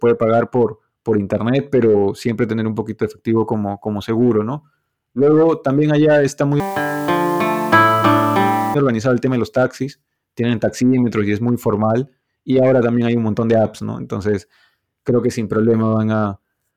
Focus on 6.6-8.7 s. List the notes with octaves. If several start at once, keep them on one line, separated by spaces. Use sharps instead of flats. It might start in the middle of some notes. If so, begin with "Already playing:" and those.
Already playing: G3
D3
F3
A3
A2 E4
A2 D4
G3